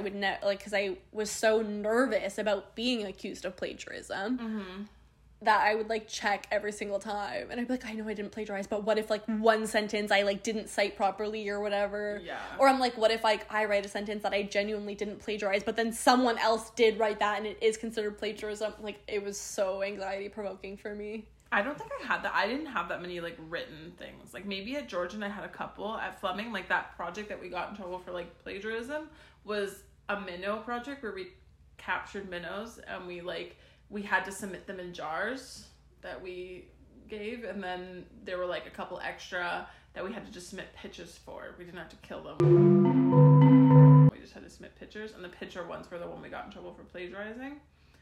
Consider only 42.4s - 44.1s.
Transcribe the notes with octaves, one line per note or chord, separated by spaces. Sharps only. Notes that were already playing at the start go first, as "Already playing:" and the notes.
Already playing: D3 F4
G3
C4
D3
C4
D3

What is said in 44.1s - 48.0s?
We just had to submit pictures and the picture ones were the one we got in trouble for plagiarizing.